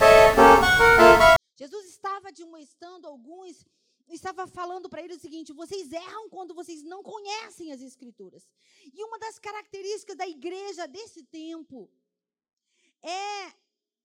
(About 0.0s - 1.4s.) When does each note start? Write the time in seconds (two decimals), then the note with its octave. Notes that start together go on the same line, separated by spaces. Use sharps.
0.01 A4 C#5 D#5 E5 A5
0.37 A#3 C#4 G4 A4
0.62 F#5 C#6
0.79 A#4 F#5
0.99 A#3 F4 A4 E5 F5 A5
1.20 E5 F5 B5 C#6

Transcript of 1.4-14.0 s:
Jesus estava admoestando alguns estava falando para ele o seguinte: vocês erram quando vocês não conhecem as Escrituras. E uma das características da igreja desse tempo é